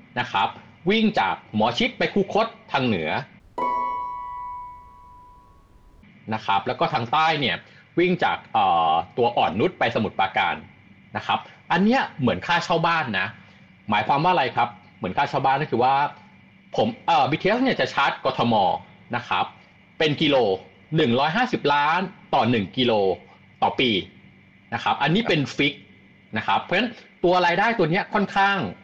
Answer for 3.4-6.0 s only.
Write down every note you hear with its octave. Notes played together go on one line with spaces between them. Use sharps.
B5 C#6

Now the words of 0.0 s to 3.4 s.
นะครับวิ่งจากหมอชิดไปคูคตทางเหนือ